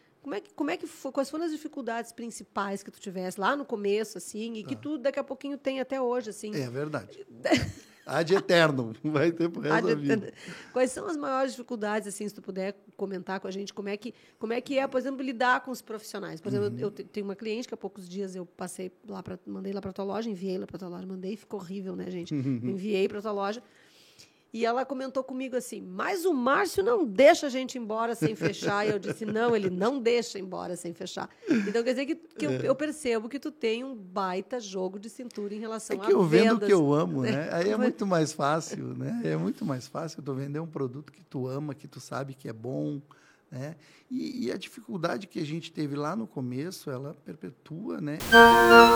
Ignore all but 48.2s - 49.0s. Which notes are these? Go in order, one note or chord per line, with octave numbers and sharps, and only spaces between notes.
A#3 G6
F4
A#3 F6
E6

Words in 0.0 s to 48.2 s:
Como é que, como é que foi, quais foram as dificuldades principais que tu tivesse lá no começo, assim, e que tu daqui a pouquinho tem até hoje, assim? Tá. É verdade. Ad eterno. Vai ter pro resto da vida. Quais são as maiores dificuldades, assim, se tu puder comentar com a gente, como é que, como é, que é, por exemplo, lidar com os profissionais? Por exemplo, Uhum. eu, eu te- tenho uma cliente que há poucos dias eu passei lá para mandei lá para tua loja, enviei lá para tua loja, mandei, ficou horrível, né, gente? enviei para tua loja. E ela comentou comigo assim: "Mas o Márcio não deixa a gente embora sem fechar". E eu disse: "Não, ele não deixa embora sem fechar". Então quer dizer que, que eu, eu percebo que tu tem um baita jogo de cintura em relação É a que eu vendo o vendas. que eu amo, né? Aí é Mas- muito mais fácil, né? É muito mais fácil tu vender um produto que tu ama, que tu sabe que é bom, né? E, e a dificuldade que a gente teve lá no começo, ela perpetua, né?